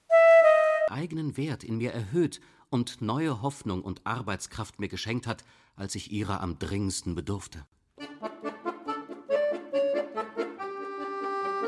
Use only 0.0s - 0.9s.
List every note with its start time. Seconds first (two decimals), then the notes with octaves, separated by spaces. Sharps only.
0.11 E5
0.43 D#5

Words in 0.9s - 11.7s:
eigenen Wert in mir erhöht und neue Hoffnung und Arbeitskraft mir geschenkt hat, als ich ihrer am dringendsten bedurfte.